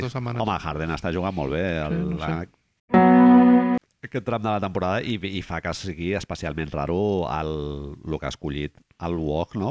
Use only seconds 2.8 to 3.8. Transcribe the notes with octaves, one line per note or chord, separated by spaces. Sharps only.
F#3 B3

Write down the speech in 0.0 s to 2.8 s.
dues setmanes. Home, Harden està jugant molt bé el, Sí, no sé.